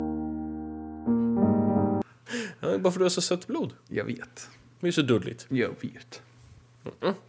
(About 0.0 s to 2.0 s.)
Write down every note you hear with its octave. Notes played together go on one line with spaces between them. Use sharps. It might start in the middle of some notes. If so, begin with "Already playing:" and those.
Already playing: D#2 D#3
A#2 A#3
G3
G#2 G#3
G3
G#2 G#3